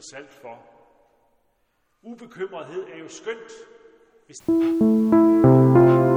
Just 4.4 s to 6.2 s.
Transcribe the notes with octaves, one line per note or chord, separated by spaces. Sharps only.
E4
A3
E4
C3
F4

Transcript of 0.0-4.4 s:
og salt for. Ubekymrethed er jo skønt, hvis